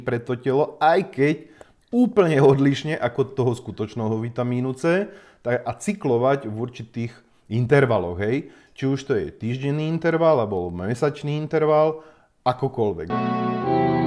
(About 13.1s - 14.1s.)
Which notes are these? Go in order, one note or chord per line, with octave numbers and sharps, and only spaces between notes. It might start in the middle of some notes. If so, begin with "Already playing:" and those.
Already playing: B2 F#3 A3 F#4
E2 C3 F#3 C4 E4 G4